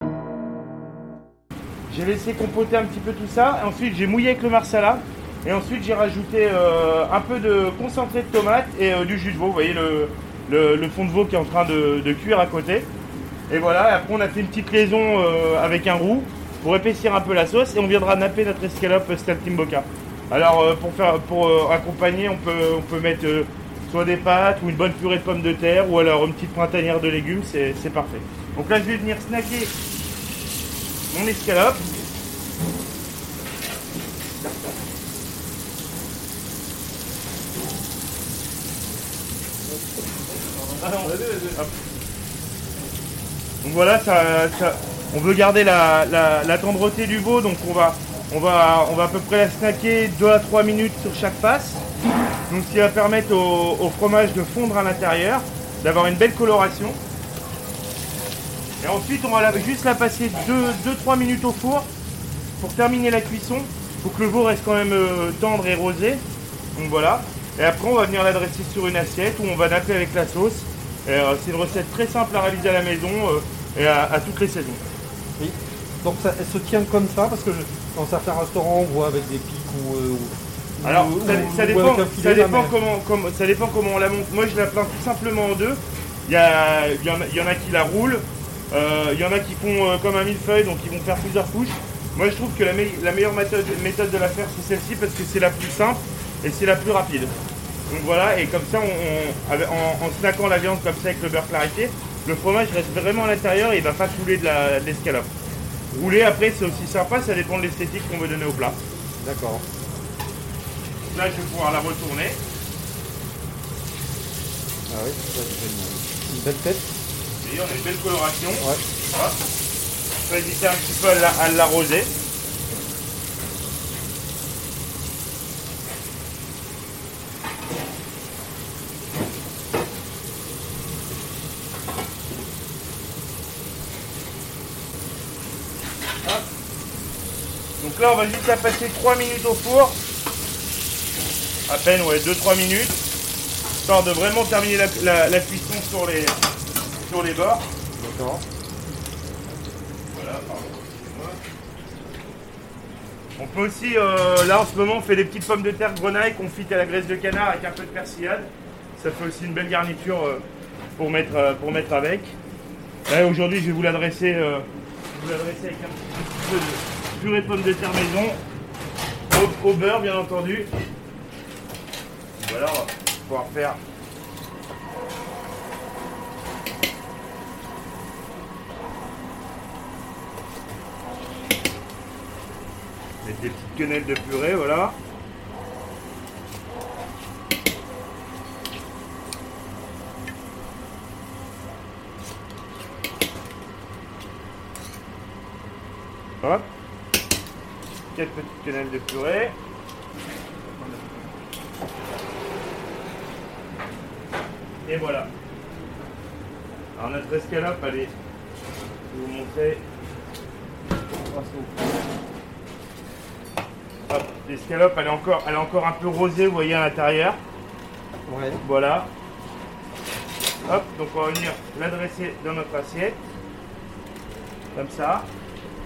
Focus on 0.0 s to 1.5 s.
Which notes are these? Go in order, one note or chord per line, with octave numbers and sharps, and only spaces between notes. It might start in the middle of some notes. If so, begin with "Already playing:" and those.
A#1 D#3 A#3 D#4 B5